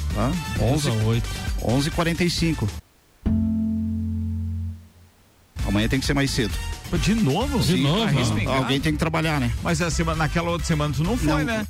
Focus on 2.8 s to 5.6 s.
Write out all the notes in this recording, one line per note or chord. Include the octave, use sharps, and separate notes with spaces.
F2 A3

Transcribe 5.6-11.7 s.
Amanhã tem que ser mais cedo. De novo? De novo? Alguém tem que trabalhar, né? Mas a semana, naquela outra semana tu não foi, Não, né?